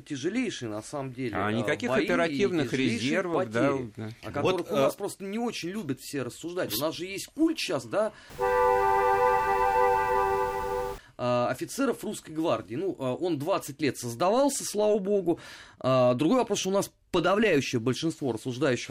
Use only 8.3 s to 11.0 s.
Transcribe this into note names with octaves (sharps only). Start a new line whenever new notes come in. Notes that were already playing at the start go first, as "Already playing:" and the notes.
G4 B4 A5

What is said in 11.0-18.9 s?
а, офицеров русской гвардии. Ну, он 20 лет создавался, слава богу. Другой вопрос, что у нас подавляющее большинство рассуждающих